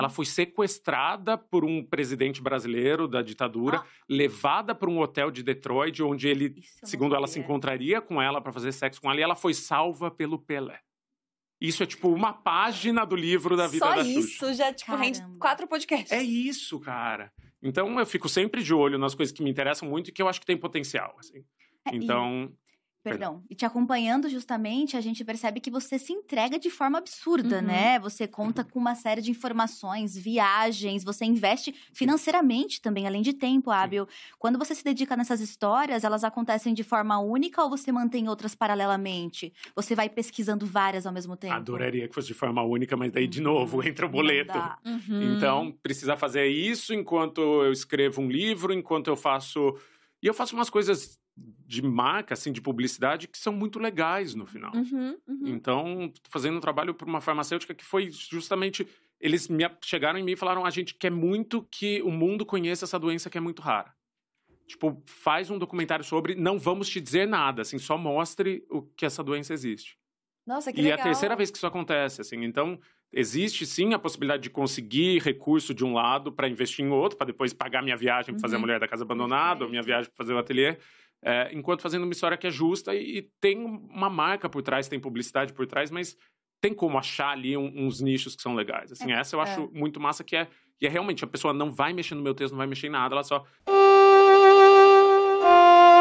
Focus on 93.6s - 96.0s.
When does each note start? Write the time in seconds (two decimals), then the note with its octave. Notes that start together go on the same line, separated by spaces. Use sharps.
93.70 G4
95.43 F4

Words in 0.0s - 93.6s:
Ela foi sequestrada por um presidente brasileiro da ditadura, ah. levada para um hotel de Detroit, onde ele, Isso segundo ela, se encontraria com ela para fazer sexo com ela, e ela foi salva pelo Pelé. Isso é tipo uma página do livro da vida Só da Xuxa. Só isso já, tipo, rende quatro podcasts. É isso, cara. Então eu fico sempre de olho nas coisas que me interessam muito e que eu acho que tem potencial, assim. É, então, e Perdão. E te acompanhando justamente, a gente percebe que você se entrega de forma absurda, uhum. né? Você conta com uma série de informações, viagens, você investe financeiramente também, além de tempo hábil. Quando você se dedica nessas histórias, elas acontecem de forma única ou você mantém outras paralelamente? Você vai pesquisando várias ao mesmo tempo? Adoraria que fosse de forma única, mas daí, de novo, uhum. entra o boleto. Uhum. Então, precisa fazer isso enquanto eu escrevo um livro, enquanto eu faço. E eu faço umas coisas de marca, assim, de publicidade, que são muito legais no final. Uhum, uhum. Então, fazendo um trabalho para uma farmacêutica que foi justamente. Eles me, chegaram em mim e falaram: a gente quer muito que o mundo conheça essa doença que é muito rara. Tipo, faz um documentário sobre, não vamos te dizer nada, assim, só mostre o que essa doença existe. Nossa, que e legal. E é a terceira vez que isso acontece, assim. Então, existe sim a possibilidade de conseguir recurso de um lado para investir em outro, para depois pagar minha viagem para fazer a uhum. mulher da casa abandonada, ou minha viagem para fazer o ateliê. É, enquanto fazendo uma história que é justa e, e, tem uma marca por trás, tem publicidade por trás, mas tem como achar ali um, uns nichos que são legais. Assim, é, essa eu acho é. muito massa que é, e é realmente, a pessoa não vai mexer no meu texto, não vai mexer em nada, ela só,